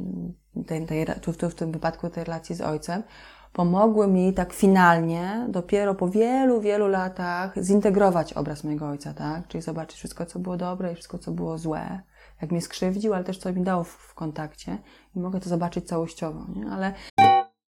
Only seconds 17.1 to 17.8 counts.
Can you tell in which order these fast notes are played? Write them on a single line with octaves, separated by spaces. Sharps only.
G5 F#4 B4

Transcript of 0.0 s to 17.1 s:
tej, tej, tu, tu, w tym wypadku tej relacji z ojcem, pomogły mi tak finalnie, dopiero po wielu, wielu latach, zintegrować obraz mojego ojca, tak? Czyli zobaczyć wszystko, co było dobre i wszystko, co było złe, jak mnie skrzywdził, ale też co mi dało w, w kontakcie i mogę to zobaczyć całościowo, nie? Ale